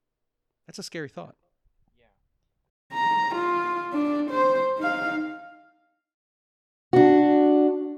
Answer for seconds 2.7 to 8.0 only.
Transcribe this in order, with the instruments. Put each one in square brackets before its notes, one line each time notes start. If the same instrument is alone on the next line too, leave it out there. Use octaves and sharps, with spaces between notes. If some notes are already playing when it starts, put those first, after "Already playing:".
[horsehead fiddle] A#5
F4
D4
C5
D#4 F5
[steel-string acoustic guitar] D4 F#4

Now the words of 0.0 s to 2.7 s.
That's a scary thought.